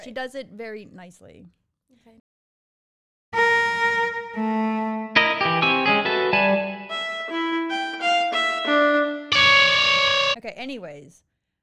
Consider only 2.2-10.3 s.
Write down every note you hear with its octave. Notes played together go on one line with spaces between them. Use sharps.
A#4
A3
E4 A#4 D#5
E3 G4
C4 G4 G#5 C#6 E6
G#3 C#4 G#4
F#4 A4 B4 E5 A5
G3 D5 G#5 A5 B5
E5
E4
G5
F5
E5
D4
C#5 D5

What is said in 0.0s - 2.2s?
She does it very nicely. Okay.